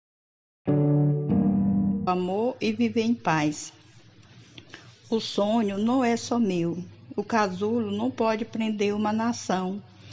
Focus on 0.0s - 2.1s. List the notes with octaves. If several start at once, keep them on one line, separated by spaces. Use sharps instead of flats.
D3 F#3
E1 G2 A#3